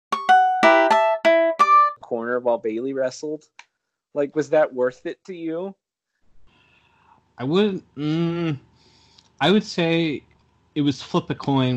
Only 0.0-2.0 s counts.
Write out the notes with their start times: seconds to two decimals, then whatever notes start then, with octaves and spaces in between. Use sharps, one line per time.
0.12 C#6
0.29 F#5
0.63 E4 G4 B4 A#5
0.91 E5 A5
1.25 E4
1.59 D5 D6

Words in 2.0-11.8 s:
corner while Bayley wrestled? Like, was that worth it to you? I wouldn't. Mm, I would say it was flip a coin